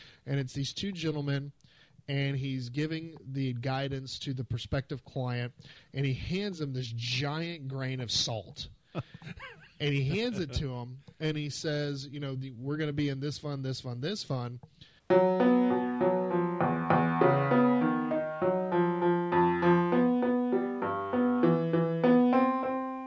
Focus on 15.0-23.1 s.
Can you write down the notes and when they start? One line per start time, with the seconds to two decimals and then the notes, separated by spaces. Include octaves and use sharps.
15.10 F#3
15.40 B3
15.70 B2
16.01 F#3
16.30 F3
16.61 E2
16.90 E2
17.21 C#3
17.51 B3
17.81 D#3
18.11 D#4
18.42 F#3
18.72 F3
19.02 F3
19.32 F2
19.62 F3
19.92 B3
20.22 B3
20.52 G3
20.82 G2
21.13 B3
21.43 E3
21.73 E3
22.04 B3
22.33 C4
22.63 C4